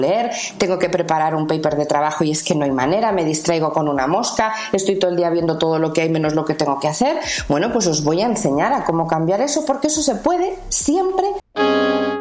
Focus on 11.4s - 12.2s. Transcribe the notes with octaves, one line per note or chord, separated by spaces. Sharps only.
G2 C4 C#4 G#4 D#5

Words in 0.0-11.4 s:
leer, tengo que preparar un paper de trabajo y es que no hay manera, me distraigo con una mosca, estoy todo el día viendo todo lo que hay menos lo que tengo que hacer. Bueno, pues os voy a enseñar a cómo cambiar eso porque eso se puede siempre